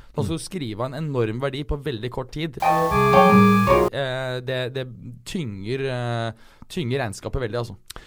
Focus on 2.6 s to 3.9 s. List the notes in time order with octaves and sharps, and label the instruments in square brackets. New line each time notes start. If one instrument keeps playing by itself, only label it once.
[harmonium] E3 A5 [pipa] A3 D#5 G5
[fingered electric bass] C2 [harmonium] G#4 [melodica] G#5 D6
[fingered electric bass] F#3 [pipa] A4 C#5 G5
[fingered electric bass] A2 G3 [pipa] A#4
[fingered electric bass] B1 [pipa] D#4 A#4 C#5 [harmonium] F4 F#4 G#4